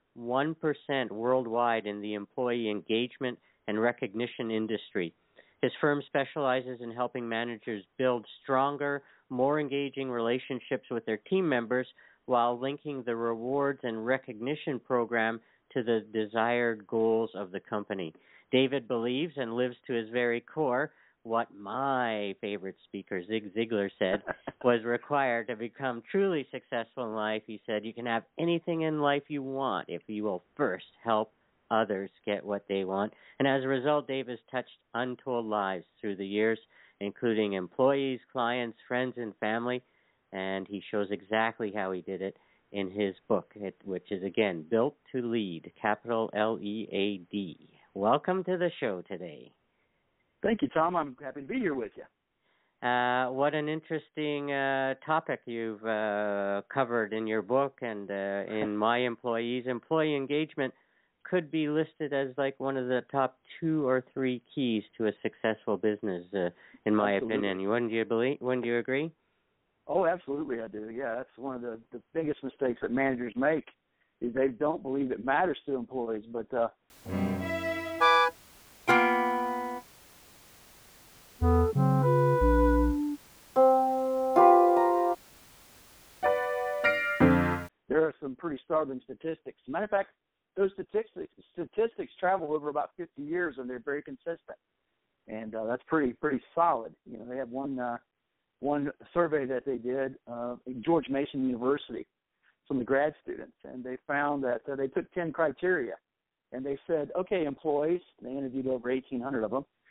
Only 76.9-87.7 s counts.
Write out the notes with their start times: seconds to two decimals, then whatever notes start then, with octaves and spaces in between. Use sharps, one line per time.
77.08 F#2 B2 G3
77.42 E4 E5
78.01 B4 G#5 D6
78.88 A#3 B3 F4 G5
81.41 E2 B3 A4
81.75 C#3 F#3 C4
82.03 F4 B4
82.41 A#1 D4
83.56 C4
84.36 F4 G4 B4
84.76 A#5
86.23 B4 D5 F#5
86.84 D5 F6 A#6 C7 D7
87.20 F2 D3 C4